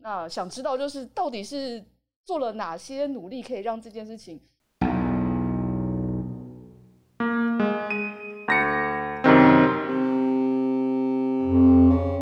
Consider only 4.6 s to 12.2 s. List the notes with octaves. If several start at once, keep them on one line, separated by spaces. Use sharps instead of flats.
B1 E2
A#3
G#3
D#7
D2 A#6 C#7
F#2 C3 D#3 C4
C3
F2
C#3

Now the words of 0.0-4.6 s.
那想知道就是到底是做了哪些努力，可以让这件事情。